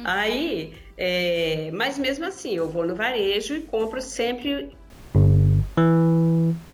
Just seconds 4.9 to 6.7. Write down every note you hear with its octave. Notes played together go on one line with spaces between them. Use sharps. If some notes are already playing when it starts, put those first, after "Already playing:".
G1
E3